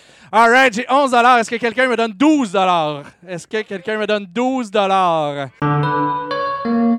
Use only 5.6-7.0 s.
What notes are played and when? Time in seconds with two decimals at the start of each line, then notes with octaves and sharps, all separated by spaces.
5.62 D3
5.83 B4
6.31 C#5
6.65 A#3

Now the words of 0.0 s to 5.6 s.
All right, j'ai 11 Est-ce que quelqu'un me donne 12 Est-ce que quelqu'un me donne 12